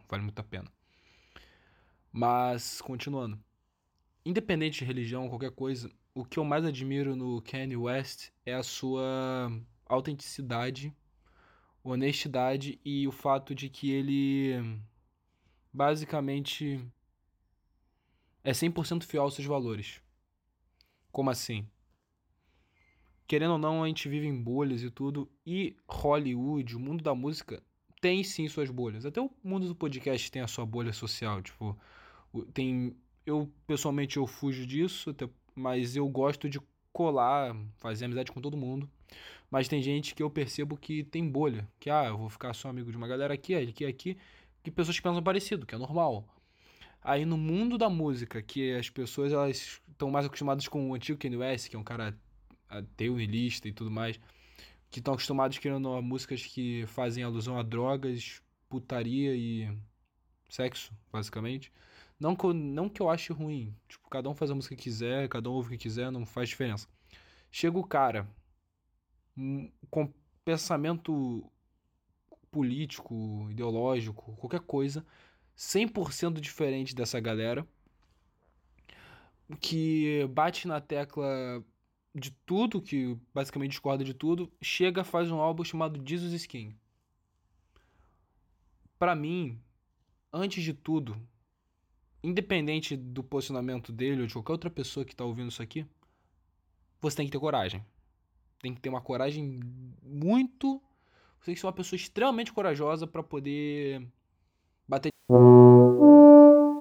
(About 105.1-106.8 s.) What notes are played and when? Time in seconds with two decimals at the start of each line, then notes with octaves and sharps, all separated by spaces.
105.30 B2
106.00 D4